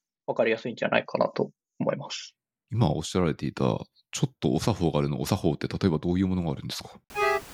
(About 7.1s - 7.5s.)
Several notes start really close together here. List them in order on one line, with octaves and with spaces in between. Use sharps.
G#5 G#4 G4 E5